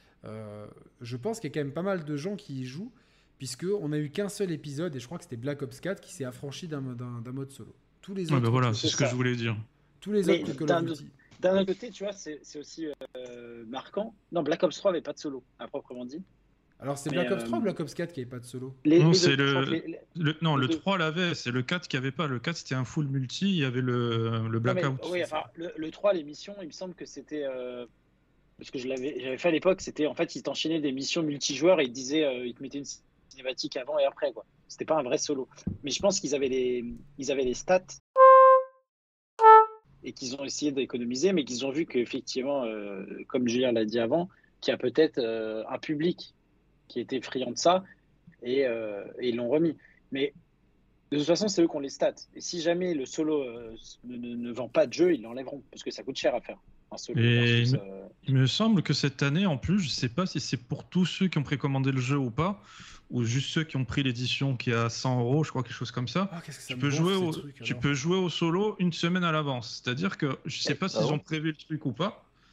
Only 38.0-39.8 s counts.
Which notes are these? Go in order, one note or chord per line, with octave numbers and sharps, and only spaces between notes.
C5
A4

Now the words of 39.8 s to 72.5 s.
et qu'ils ont essayé d'économiser, mais qu'ils ont vu qu'effectivement, euh, comme Julien l'a dit avant, qu'il y a peut-être euh, un public qui était friand de ça et, ils l'ont remis. Mais de toute façon, c'est eux qui ont les stats. Et si jamais le solo ne- ne vend pas de jeu, ils l'enlèveront parce que ça coûte cher à faire. Un solo Et- versus, euh, Il me semble que cette année, en plus, je sais pas si c'est pour tous ceux qui ont précommandé le jeu ou pas, ou juste ceux qui ont pris l'édition qui est à 100 euros, je crois, quelque chose comme ça. Ah, qu'est-ce que ça Tu peux, jouer au, trucs, tu alors. peux jouer au solo une semaine à l'avance. C'est-à-dire que je sais pas Ah s'ils ont prévu le truc ou pas.